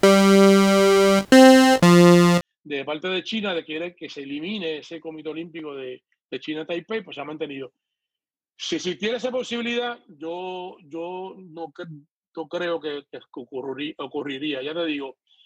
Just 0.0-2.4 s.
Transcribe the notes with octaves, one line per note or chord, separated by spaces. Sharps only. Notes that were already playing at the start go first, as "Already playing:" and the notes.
G3
C4
F3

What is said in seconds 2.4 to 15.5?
de parte de China de quiere que se elimine ese comité olímpico de, China Taipei, pues se ha mantenido. Si existiera esa posibilidad, yo, yo no, no creo que, que ocurriría, Ya te digo,